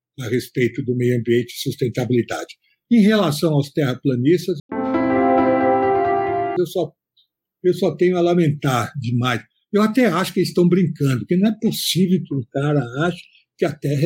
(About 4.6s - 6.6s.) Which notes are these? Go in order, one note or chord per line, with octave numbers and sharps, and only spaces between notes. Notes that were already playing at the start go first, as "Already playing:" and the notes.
A3 C4
E4
G4
F4
E4
G4
G4
F4
G4
F4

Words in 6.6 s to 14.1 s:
eu só, eu só tenho a lamentar demais. Eu até acho que eles estão brincando, porque não é possível que um cara ache que a Terra